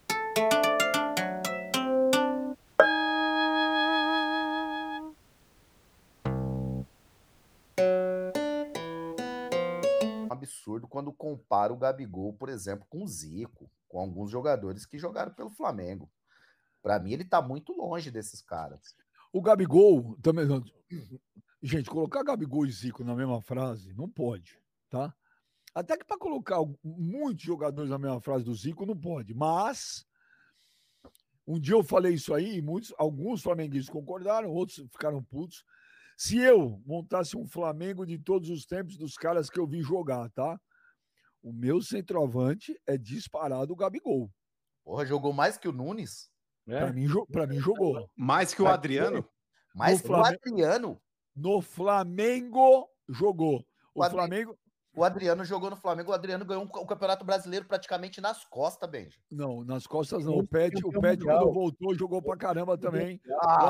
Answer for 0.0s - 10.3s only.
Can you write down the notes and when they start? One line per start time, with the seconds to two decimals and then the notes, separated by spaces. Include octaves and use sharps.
0.10 A4
0.36 A3
0.51 D4
0.63 D5
0.80 F5
0.94 D4
1.17 F#3
1.45 E5
1.74 C4
2.13 D4
2.80 D#4 D5 G#5
6.25 C2
7.78 F#3
8.35 D4
8.75 E3
9.18 B3
9.52 F3
9.83 C#5
10.01 A3